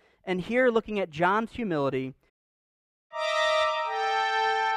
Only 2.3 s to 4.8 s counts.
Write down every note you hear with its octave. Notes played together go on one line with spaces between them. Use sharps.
D#5 E5 A#5 D6
A4 G5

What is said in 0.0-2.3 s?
And here, looking at John's humility,